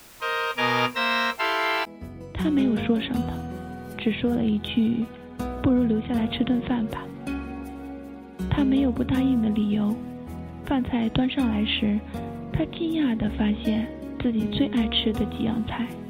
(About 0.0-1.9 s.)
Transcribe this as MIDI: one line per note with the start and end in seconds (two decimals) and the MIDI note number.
0.21 0.51 70
0.21 0.51 72
0.21 0.51 75
0.57 0.85 47
0.57 0.85 70
0.57 0.85 75
0.57 0.85 80
0.57 0.85 86
0.57 0.85 89
0.95 1.30 58
0.95 1.30 72
0.95 1.30 76
0.95 1.30 88
0.95 1.30 94
1.39 1.83 64
1.39 1.83 67
1.39 1.83 69
1.39 1.83 77
1.39 1.83 84
1.39 1.83 88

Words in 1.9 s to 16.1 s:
他没有说什么，只说了一句：“不如留下来吃顿饭吧。”他没有不答应的理由。饭菜端上来时，他惊讶地发现自己最爱吃的几样菜